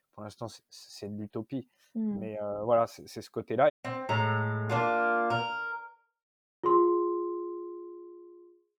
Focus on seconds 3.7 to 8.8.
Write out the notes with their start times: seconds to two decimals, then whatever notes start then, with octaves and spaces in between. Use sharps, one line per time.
3.85 C4
4.09 A2 G#3 A#5
4.70 A#3 D4 F4
5.30 A#4
6.63 F4 G#4 C6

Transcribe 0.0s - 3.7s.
pour l'instant, c'est de l'utopie. Hmm. Mais euh, voilà, c'est ce côté-là.